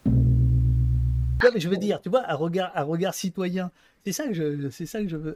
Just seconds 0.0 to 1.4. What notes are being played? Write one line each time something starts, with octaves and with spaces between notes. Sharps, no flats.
C2 B2 A3 C4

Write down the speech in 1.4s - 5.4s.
mais je veux dire, tu vois, un regard, un regard citoyen, c'est ça que je, c'est ça que je veux.